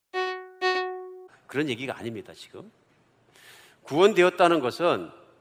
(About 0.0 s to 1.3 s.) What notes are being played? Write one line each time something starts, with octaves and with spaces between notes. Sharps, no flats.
F#4
F#4